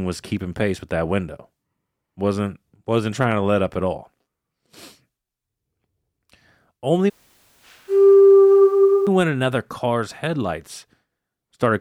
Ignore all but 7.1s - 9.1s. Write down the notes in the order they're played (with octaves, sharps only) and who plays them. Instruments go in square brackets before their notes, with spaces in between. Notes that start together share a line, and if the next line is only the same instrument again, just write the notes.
[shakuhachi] G4